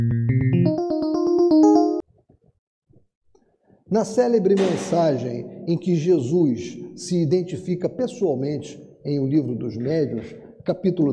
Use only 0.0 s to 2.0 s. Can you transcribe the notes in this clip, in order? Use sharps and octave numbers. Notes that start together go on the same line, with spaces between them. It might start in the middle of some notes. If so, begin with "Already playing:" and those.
Already playing: A#2
A#2
C3
C3
F3
D#4
F4
D#4
D#4
F4
F4
F4
D#4
G#4
F4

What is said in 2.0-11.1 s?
Na célebre mensagem em que Jesus se identifica pessoalmente em O Livro dos Médiuns, capítulo